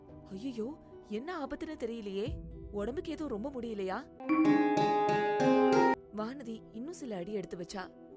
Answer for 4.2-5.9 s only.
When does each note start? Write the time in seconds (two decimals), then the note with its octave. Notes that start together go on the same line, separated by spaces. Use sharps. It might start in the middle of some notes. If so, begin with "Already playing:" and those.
Already playing: C4
4.29 D#4
4.45 G#3 D4
4.77 G#3
5.09 G#3
5.24 D5
5.40 C4 D5
5.56 G#4
5.68 G4
5.72 F4 A#4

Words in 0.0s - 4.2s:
ஐயோ என்ன ஆபத்துன்னு தெரியலையே. உடம்புக்கு ஏதோ ரொம்ப முடியலையா?